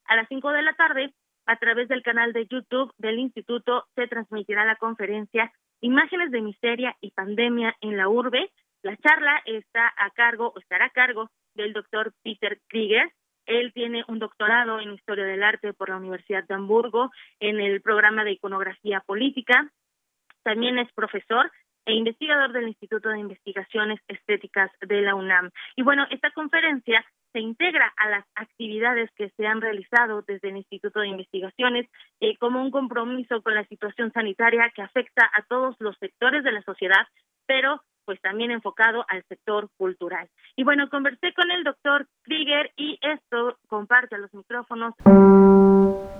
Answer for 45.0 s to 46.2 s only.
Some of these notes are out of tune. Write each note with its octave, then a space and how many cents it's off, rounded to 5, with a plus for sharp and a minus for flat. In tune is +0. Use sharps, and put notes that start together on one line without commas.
G3 -10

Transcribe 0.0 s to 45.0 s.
a las 5 de la tarde, a través del canal de YouTube del Instituto, se transmitirá la conferencia Imágenes de Miseria y Pandemia en la Urbe. La charla está a cargo, o estará a cargo del doctor Peter Krieger. Él tiene un doctorado en Historia del Arte por la Universidad de Hamburgo en el programa de Iconografía Política. También es profesor e investigador del Instituto de Investigaciones Estéticas de la UNAM. Y bueno, esta conferencia se integra a las actividades que se han realizado desde el Instituto de Investigaciones eh, como un compromiso con la situación sanitaria que afecta a todos los sectores de la sociedad, pero pues también enfocado al sector cultural. Y bueno, conversé con el doctor Krieger y esto comparte a los micrófonos